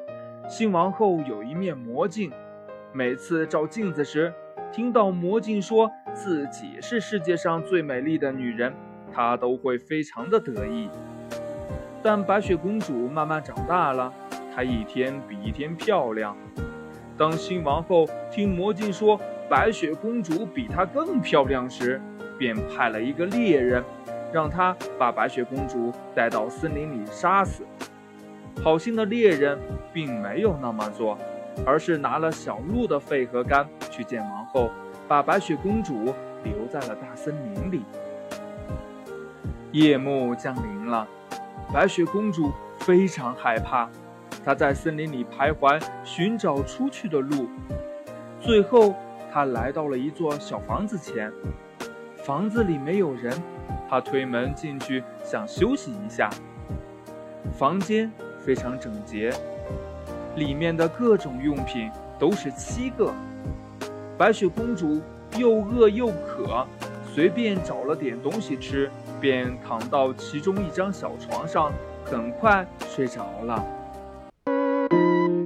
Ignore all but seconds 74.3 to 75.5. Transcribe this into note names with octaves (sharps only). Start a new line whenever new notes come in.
C#4 B4
F3 D#4 B5